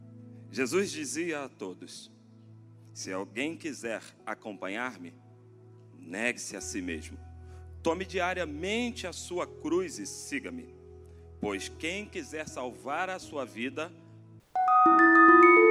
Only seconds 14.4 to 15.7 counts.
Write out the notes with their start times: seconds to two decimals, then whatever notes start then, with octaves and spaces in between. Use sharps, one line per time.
14.55 F#5
14.68 D#6
14.86 E4
14.99 A6
15.15 D#6
15.28 F4
15.43 C#7
15.57 A4